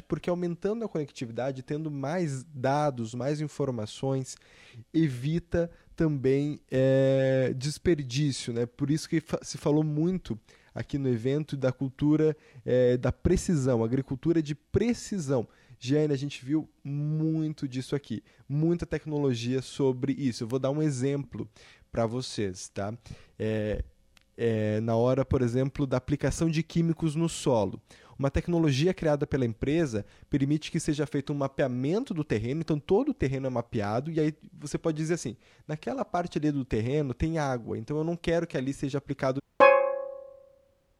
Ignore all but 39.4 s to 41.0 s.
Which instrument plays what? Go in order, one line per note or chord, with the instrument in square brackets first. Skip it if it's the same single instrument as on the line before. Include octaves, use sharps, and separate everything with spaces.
[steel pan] C5 C#5 G#5